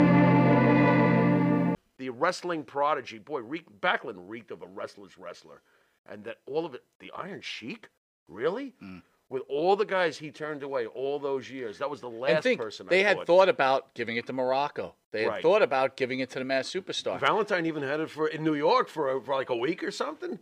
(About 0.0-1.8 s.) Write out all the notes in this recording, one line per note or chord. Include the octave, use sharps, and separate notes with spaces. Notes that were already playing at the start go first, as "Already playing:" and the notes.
Already playing: C3 F3 A#3 D4 C5
B4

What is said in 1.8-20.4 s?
The wrestling prodigy, boy, reek, Backlund reeked of a wrestler's wrestler, and that all of it. The Iron Sheik, really? Hmm. With all the guys he turned away all those years, that was the last think person they I had thought. thought about giving it to Muraco. They had Right. thought about giving it to the Masked Superstar. Valentine even had it for in New York for, for like a week or something.